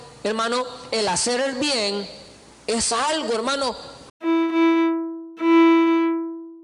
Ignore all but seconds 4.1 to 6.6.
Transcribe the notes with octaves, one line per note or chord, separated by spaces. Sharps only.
E4
E4
E4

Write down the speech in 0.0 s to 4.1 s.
hermano, el hacer el bien es algo, hermano,